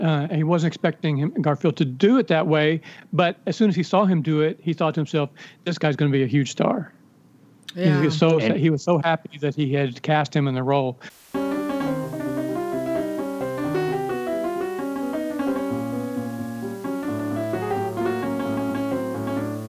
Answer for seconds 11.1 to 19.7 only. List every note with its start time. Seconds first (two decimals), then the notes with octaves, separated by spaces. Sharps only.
11.34 G3 C#4
11.51 D4
11.57 G3
11.69 C#4
11.80 D#3 C#4
11.87 C4
12.03 C3
12.13 D#4
12.20 D4
12.26 C3
12.37 D#4
12.49 G3
12.55 F4
12.72 C3 E4
12.86 E4
12.95 G3 D#4
13.18 G3 C#4
13.40 C3 C4
13.58 D4
13.64 D#3
13.75 F#4
13.87 C3
13.92 G4
14.09 B3 F#4
14.27 E4
14.32 G3
14.44 F4
14.56 G3
14.61 F#4
14.79 G3 C#4
14.96 C#4
15.02 B3
15.13 D#4
15.24 B3
15.30 D4
15.39 C#4
15.47 G3 C4
15.56 C#4
15.70 A#2
15.92 B3
16.16 A#2
16.39 A#2
16.62 G3
16.84 F#3 C#4
17.03 D4
17.08 A2
17.19 D4
17.31 A2
17.36 E4
17.53 F#3 F#4
17.62 G#4
17.71 G4
17.76 A2
17.97 A#3 F4
18.05 F#4
18.22 F#3 C#4
18.39 C#4
18.45 A2
18.57 C#4
18.69 A2
18.75 C#4
18.91 F#3 C4
19.14 A2 C#4
19.27 C#4
19.37 A2 D4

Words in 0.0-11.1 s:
Uh, he wasn't expecting him Garfield to do it that way, but as soon as he saw him do it, he thought to himself, "This guy's going to be a huge star." He yeah. was so And- he was so happy that he had cast him in the role